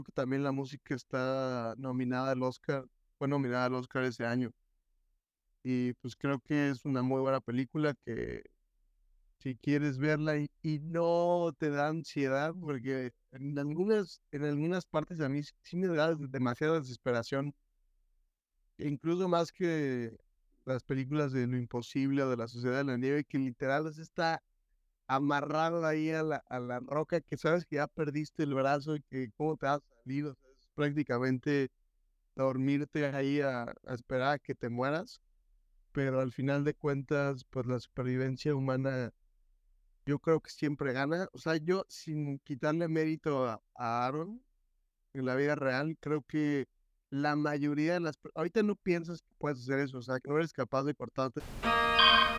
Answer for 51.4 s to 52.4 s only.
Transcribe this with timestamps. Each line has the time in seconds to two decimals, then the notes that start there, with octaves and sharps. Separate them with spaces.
51.63 A#3 D#5
51.99 C6 C#6 G6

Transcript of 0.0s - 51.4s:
que también la música está nominada al Oscar, fue nominada al Oscar ese año. Y pues creo que es una muy buena película que si quieres verla y, no te da ansiedad, porque en algunas, en algunas partes a mí sí me da demasiada desesperación, incluso más que las películas de lo imposible o de la sociedad de la nieve, que literal está amarrado ahí a la, a la roca, que sabes que ya perdiste el brazo y que cómo te has salido, es prácticamente dormirte ahí a, a esperar a que te mueras pero al final de cuentas, pues la supervivencia humana, yo creo que siempre gana. O sea, yo sin quitarle mérito a, Aaron en la vida real, creo que la mayoría de las... Ahorita no piensas que puedes hacer eso, o sea, que no eres capaz de cortarte